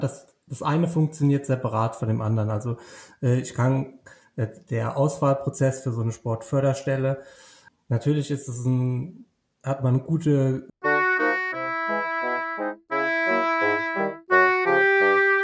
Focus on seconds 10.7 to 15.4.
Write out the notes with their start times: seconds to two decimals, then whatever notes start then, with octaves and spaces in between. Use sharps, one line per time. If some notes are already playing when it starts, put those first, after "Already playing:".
10.83 D3 F#4
11.18 F3 A#3 D#4 F#4
11.53 C3 E4
11.88 E3 G#3
12.22 B2
12.57 G#3 C4 D#4
12.91 C#3 E4
13.26 F#3 A#3
13.61 G#2
13.96 D#3 G3
14.31 F#2 F#4
14.65 C#3 F3 G4
15.00 G2